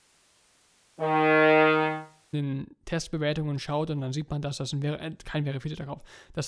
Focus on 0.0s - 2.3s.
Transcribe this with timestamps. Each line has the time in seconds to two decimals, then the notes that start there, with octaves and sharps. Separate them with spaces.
1.00 D#3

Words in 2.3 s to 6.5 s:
den Testbewertungen schaut und dann sieht man, dass das ein, äh, kein verifizierter Kauf, dass